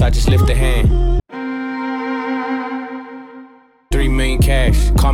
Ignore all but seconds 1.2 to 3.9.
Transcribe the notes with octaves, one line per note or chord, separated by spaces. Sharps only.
C4 A#4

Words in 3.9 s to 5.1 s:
Three million cash, call